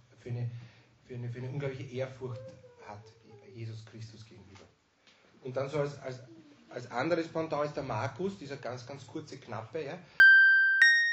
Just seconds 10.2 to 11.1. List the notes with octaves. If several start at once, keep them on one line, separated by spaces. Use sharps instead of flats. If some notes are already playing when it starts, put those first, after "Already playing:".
Already playing: G6
A#6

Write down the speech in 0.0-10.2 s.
für eine, für eine, für eine unglaubliche Ehrfurcht hat Jesus Christus gegenüber. Und dann so als, als als anderes Pendant ist der Markus, dieser ganz, ganz kurze Knappe, ja,